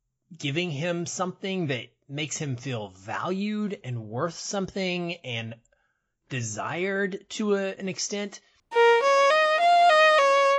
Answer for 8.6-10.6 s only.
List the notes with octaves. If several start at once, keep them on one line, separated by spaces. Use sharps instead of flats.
A#4
C#5
D#5
F5
D#5
C#5